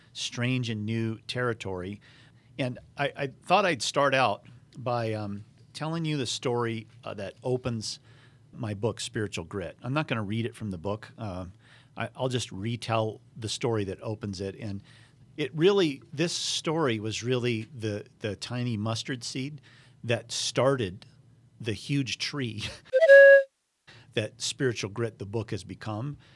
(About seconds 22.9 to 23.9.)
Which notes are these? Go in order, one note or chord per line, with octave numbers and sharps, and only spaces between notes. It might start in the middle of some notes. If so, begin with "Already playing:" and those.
C5
E5
C#5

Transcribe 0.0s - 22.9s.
strange and new territory. And I, I thought I'd start out by um, telling you the story uh, that opens my book, Spiritual Grit. I'm not going to read it from the book. Uh, I, will just retell the story that opens it. And it really, this story was really the, the tiny mustard seed that started the huge tree